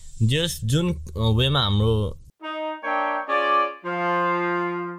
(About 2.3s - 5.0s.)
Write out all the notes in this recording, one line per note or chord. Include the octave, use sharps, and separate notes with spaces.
D#4
A#3 D4 C#5 E5 G5
C#4 F4 G#4 D5
F3